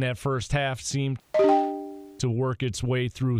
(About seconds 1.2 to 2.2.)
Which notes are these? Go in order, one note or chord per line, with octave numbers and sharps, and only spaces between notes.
D4 G4 D#5 G5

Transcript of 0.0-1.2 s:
that first half seemed